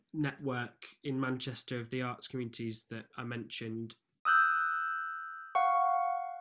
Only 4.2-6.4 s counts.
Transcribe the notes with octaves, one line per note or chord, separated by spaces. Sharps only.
D#6 E6 F#6 G6
F5 F#5 C#6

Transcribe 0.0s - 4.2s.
network in Manchester of the arts communities that I mentioned,